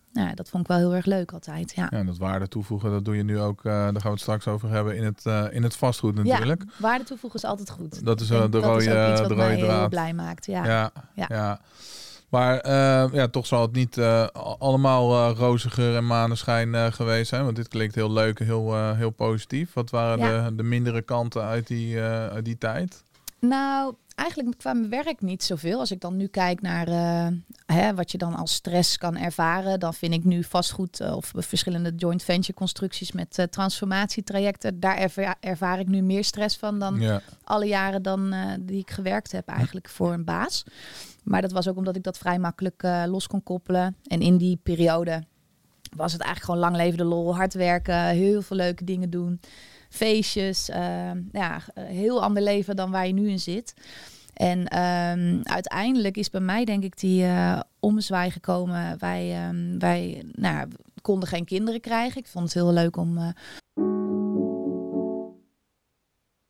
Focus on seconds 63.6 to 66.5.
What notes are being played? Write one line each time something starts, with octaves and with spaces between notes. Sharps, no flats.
G#3 D#4 F#4
G#3 D#4 F#4
F#3 A3 C#4
F#3 A3 C#4
F#3 A3 C#4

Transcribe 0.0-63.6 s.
Nou, ja, dat vond ik wel heel erg leuk altijd. Ja. ja, en dat waarde toevoegen, dat doe je nu ook, eh, daar gaan we het straks over hebben, in het, in het vastgoed natuurlijk. Ja, waarde toevoegen is altijd goed. Dat is denk de dat rode, ook iets wat de mij rode heel draad. blij maakt. Ja. Ja, Ja. ja. Maar eh, ja, toch zal het niet eh, al- allemaal eh roze geur en maneschijn geweest zijn. Want dit klinkt heel leuk en heel, heel positief. Wat waren Ja. de, de mindere kanten uit die, uit die tijd? Nou, eigenlijk qua mijn werk niet zoveel. Als ik dan nu kijk naar hè, wat je dan als stress kan ervaren, dan vind ik nu vastgoed of verschillende joint venture constructies met transformatietrajecten. Daar ervaar, ervaar ik nu meer stress van dan Ja, alle jaren dan die ik gewerkt heb eigenlijk voor een baas. Maar dat was ook omdat ik dat vrij makkelijk eh, los kon koppelen. En in die periode was het eigenlijk gewoon lang leven de lol, hard werken, heel veel leuke dingen doen, feestjes, eh, ja, heel ander leven dan waar je nu in zit. En ehm, uiteindelijk is bij mij denk ik die omzwaai gekomen. Wij, ehm, wij nou, konden geen kinderen krijgen. Ik vond het heel leuk om,